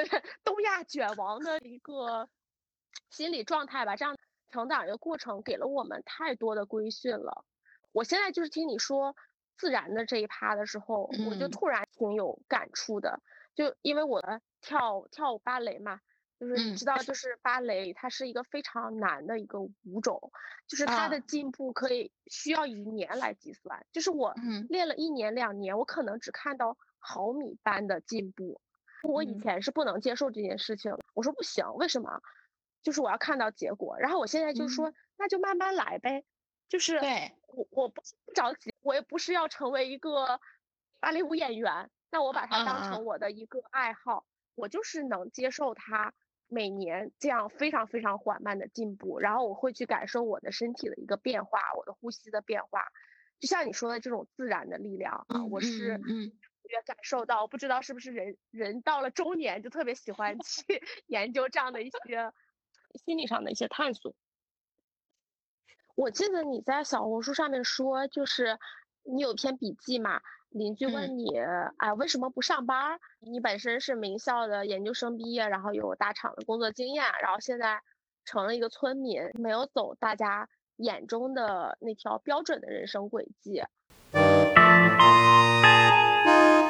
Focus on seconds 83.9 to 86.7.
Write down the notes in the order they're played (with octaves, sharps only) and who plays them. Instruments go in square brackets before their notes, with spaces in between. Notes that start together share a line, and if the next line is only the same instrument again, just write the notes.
[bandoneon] G2 D#3 D5
[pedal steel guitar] F3 D5 E5 [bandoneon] A3
[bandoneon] A2
[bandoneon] A#2 A#5 D#6 [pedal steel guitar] C6
[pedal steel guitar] G#4 A5
[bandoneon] D#4 F4